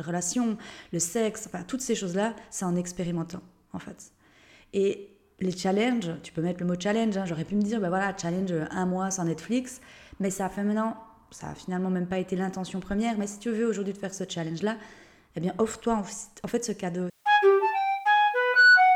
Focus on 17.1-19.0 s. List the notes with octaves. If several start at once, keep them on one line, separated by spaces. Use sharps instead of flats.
G#5
G4
A5
G5
G#5
B4
F#6
F#5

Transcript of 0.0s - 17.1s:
relations, le sexe, enfin toutes ces choses-là, c'est en expérimentant en fait. Et les challenges, tu peux mettre le mot challenge, hein, j'aurais pu me dire, ben voilà, challenge un mois sans Netflix, mais ça a fait maintenant, ça a finalement même pas été l'intention première, mais si tu veux aujourd'hui de faire ce challenge-là, eh bien, offre-toi en fait ce cadeau.